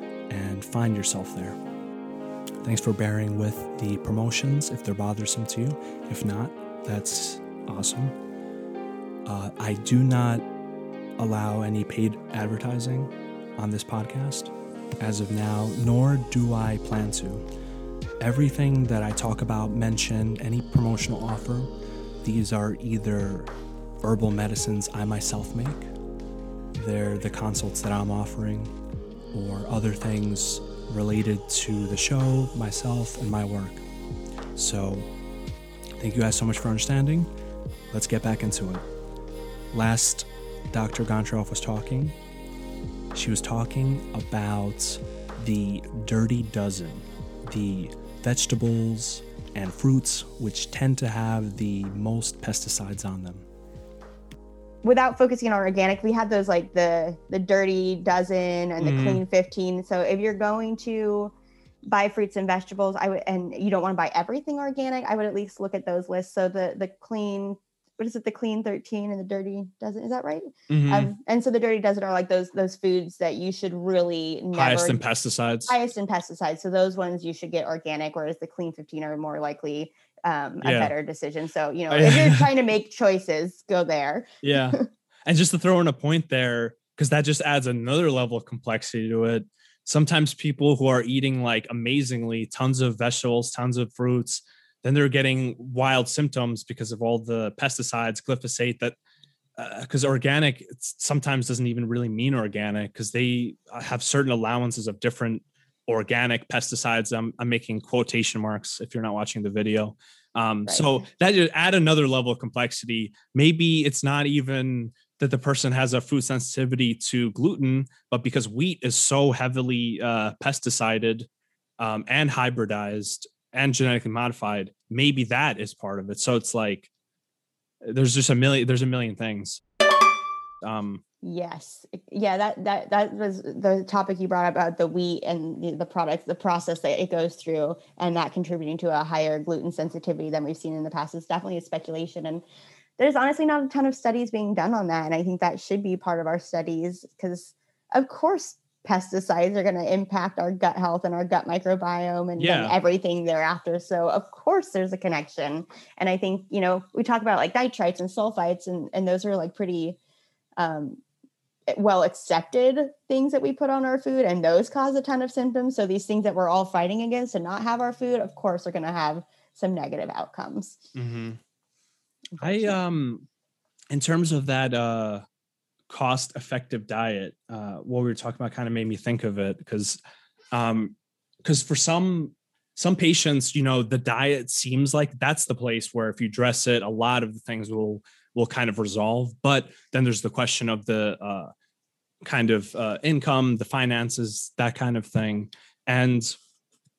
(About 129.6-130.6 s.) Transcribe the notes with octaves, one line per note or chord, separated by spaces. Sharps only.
D5
C#6
D6